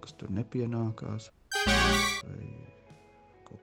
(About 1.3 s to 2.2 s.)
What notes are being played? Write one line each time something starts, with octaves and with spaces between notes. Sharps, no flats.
G#4 G5 G6
A#1 G#3 G4 C#5 F#5 G5
C#6 D6 B6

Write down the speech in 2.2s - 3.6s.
vai kaut